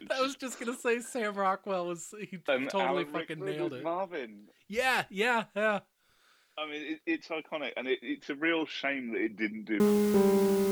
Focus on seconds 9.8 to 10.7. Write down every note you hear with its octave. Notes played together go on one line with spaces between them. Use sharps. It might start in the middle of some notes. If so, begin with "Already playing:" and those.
Already playing: G#3
G3